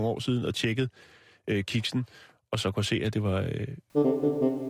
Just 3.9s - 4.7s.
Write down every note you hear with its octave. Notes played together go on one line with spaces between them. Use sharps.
D3
C3
D3
C3